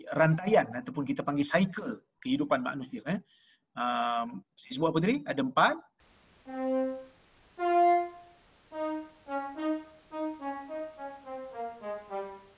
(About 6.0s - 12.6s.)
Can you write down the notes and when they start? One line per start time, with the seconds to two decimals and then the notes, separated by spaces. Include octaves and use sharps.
6.47 C4
7.59 F4
8.72 D#4
9.28 C#4
9.57 D#4
10.12 D#4
10.41 C#4
10.69 D#4
10.98 C#4
11.26 C4
11.53 A#3
11.82 G#3
12.10 G3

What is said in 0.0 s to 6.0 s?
rantaian ataupun kita panggil cycle kehidupan manusia eh. Um, sebut apa tadi? Ada empat.